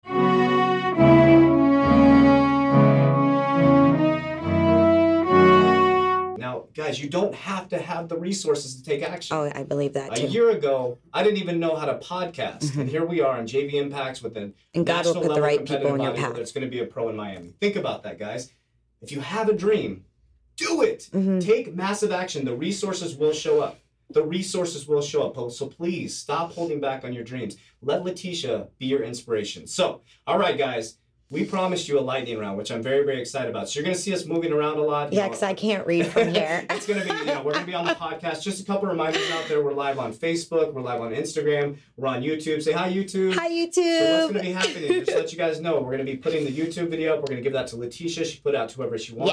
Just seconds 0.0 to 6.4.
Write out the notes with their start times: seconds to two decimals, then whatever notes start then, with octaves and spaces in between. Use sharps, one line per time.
0.10 C#3 F#3 B3 F#4
0.97 D#2 C#3 G#3 B3 E4
1.41 C#4
1.83 D#2 C#3 G#3 B3
2.70 C#3 E3 G#3 B3
3.13 C#4
3.55 E2 C#3 E3
3.98 D#4
4.41 F#2 D#3 A3 E4
5.28 F#2 D#3 F#3 A3 C#4 F#4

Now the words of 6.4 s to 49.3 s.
Now, guys, you don't have to have the resources to take action. Oh, I believe that A too. year ago, I didn't even know how to podcast, and here we are in JV Impacts with an Mm-hmm. And God will put the right people in your path. that's going to be a pro in Miami. Think about that, guys. If you have a dream, do it. Mm-hmm. Take massive action. The resources will show up. The resources will show up. So please stop holding back on your dreams. Let Letitia be your inspiration. So, all right, guys. we promised you a lightning round, which I'm very, very excited about. So you're going to see us moving around a lot. Yeah, because I can't read from here. it's going to be, you know, we're going to be on the podcast. Just a couple reminders out there. We're live on Facebook. We're live on Instagram. We're on YouTube. Say hi, YouTube. Hi, YouTube. So what's going to be happening? Just to let you guys know, we're going to be putting the YouTube video up. We're going to give that to Letitia. She put out to whoever she wants.